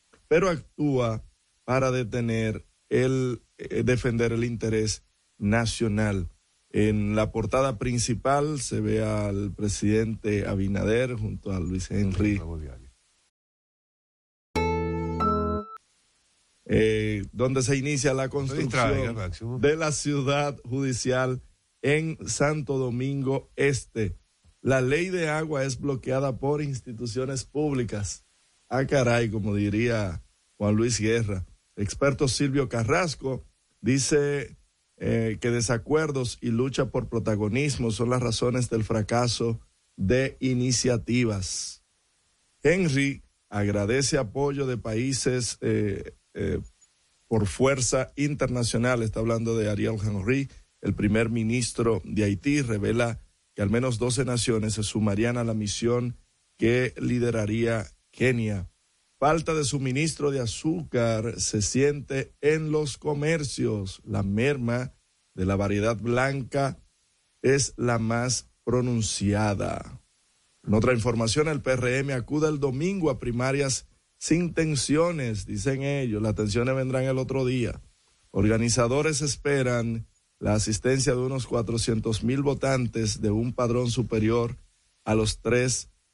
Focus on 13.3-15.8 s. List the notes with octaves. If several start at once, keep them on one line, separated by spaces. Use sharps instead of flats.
E2 A4
G#3 E6